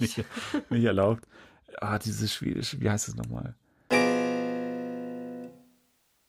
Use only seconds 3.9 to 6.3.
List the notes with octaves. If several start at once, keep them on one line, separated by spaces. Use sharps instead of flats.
B2 F3 G#4 A#5 D6